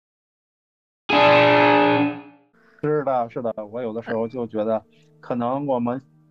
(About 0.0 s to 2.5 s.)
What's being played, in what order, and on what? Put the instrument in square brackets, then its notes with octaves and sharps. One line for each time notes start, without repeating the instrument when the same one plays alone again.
[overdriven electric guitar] D4 G#4